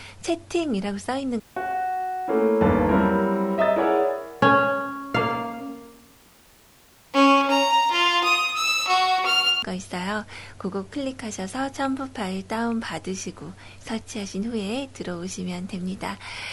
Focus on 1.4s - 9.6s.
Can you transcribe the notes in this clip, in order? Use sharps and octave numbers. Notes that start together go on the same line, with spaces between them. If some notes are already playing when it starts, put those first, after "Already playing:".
F#4
A3 A#3 C#4 E4
G1 D#2 A#3 B4 A5
F#3 G3 C4 E4 A#4
D#5 E5 A#5 D#6 A6
E4 G#4 A#4 C#5 D5 F#5
C#4
A#3 F5
C#4
A#5
F4
D#6
E6
F#4
F6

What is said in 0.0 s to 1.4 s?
채팅이라고 써 있는